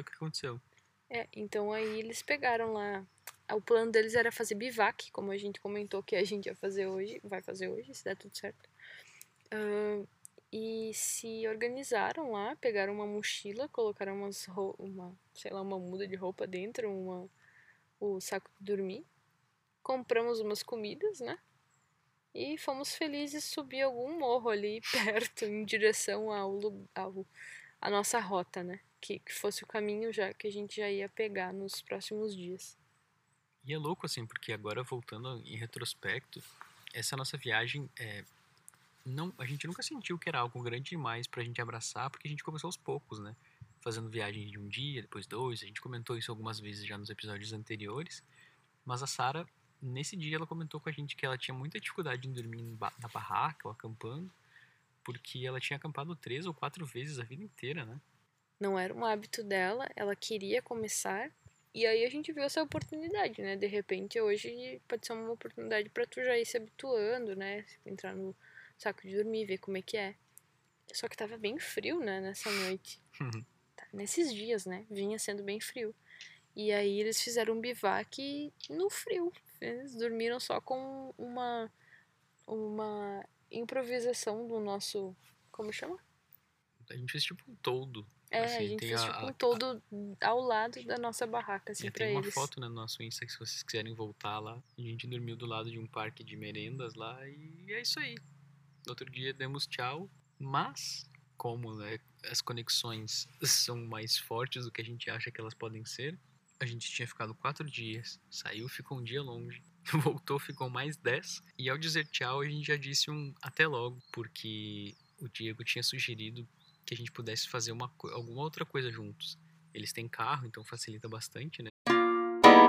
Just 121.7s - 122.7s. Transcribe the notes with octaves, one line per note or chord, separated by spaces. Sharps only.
A#3 F4
G3 A#3 B3 D#4 E4 G#4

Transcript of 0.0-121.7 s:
que aconteceu. É, então aí eles pegaram lá. O plano deles era fazer bivac, como a gente comentou que a gente ia fazer hoje, vai fazer hoje, se der tudo certo. Uh, e se organizaram lá, pegaram uma mochila, colocaram umas uma, sei lá, uma muda de roupa dentro, uma o saco de dormir. Compramos umas comidas, né? E fomos felizes subir algum morro ali perto, em direção ao, ao a nossa rota, né? Que, que fosse o caminho já que a gente já ia pegar nos próximos dias. E é louco assim, porque agora voltando em retrospecto, essa nossa viagem é não, a gente nunca sentiu que era algo grande demais pra gente abraçar, porque a gente começou aos poucos, né? fazendo viagem de um dia, depois dois. A gente comentou isso algumas vezes já nos episódios anteriores. Mas a Sara, nesse dia, ela comentou com a gente que ela tinha muita dificuldade em dormir na barraca ou acampando, porque ela tinha acampado três ou quatro vezes a vida inteira, né? Não era um hábito dela, ela queria começar. E aí a gente viu essa oportunidade, né? De repente, hoje pode ser uma oportunidade para tu já ir se habituando, né? Entrar no saco de dormir, ver como é que é. Só que tava bem frio, né, nessa noite. nesses dias, né? Vinha sendo bem frio. E aí eles fizeram um bivac no frio. Eles dormiram só com uma uma improvisação do nosso, como chama? A gente fez tipo um toldo. É, assim, a gente fez a, um toldo a, ao lado da nossa barraca, assim, pra tem eles. uma foto né, no nosso Insta que se vocês quiserem voltar lá. A gente dormiu do lado de um parque de merendas lá e é isso aí. No outro dia demos tchau, mas como né, as conexões são mais fortes do que a gente acha que elas podem ser. A gente tinha ficado quatro dias, saiu, ficou um dia longe, voltou, ficou mais dez. E ao dizer tchau, a gente já disse um até logo, porque o Diego tinha sugerido que a gente pudesse fazer uma, alguma outra coisa juntos. Eles têm carro, então facilita bastante, né?